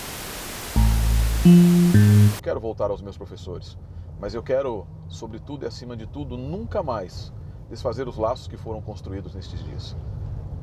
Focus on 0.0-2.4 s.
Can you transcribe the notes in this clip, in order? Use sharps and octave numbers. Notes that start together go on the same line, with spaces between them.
A1
F3
G#2